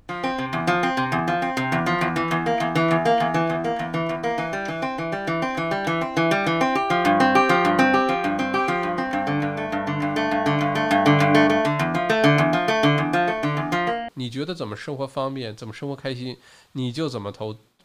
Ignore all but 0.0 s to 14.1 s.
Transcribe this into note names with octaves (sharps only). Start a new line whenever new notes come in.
F3
C4
C3
E2
F3
C4
C3
E2
F3
C4
C3
E2
F3
E2
E3
E2
A#3
E2
E3
E2
A#3
E2
E3
E2
A#3
E2
E3
E2
A#3
E3
G3
E3
C4
E3
G3
E3
C4
E3
G3
E3
C4
E3
G3
E3
C4
G4
F3
G2
C4
G4
F3
G2
C4
G4
F3
G2
C4
G4
F3
G2
C4
G2
D3
G2
A3
G2
D3
G2
A3
G2
D3
G2
A3
G2
D3
G2
A3
A3
D3
E2
F3
A3
D3
E2
F3
A3
D3
E2
F3
A3
D3
E2
F3
A#3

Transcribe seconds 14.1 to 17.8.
你觉得怎么生活方便，怎么生活开心，你就怎么投，